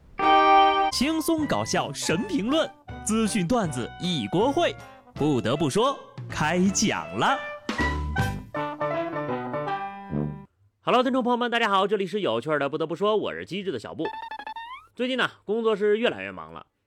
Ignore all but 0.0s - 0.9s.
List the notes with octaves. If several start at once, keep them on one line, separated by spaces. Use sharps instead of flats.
D#4 G4 G5